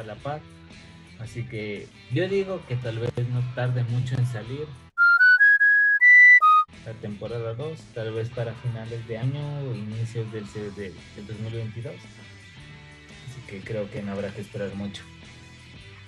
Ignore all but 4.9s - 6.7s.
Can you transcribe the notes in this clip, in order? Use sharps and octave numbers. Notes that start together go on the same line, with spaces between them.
F6
F#6
G#6
G#6
B6
D#6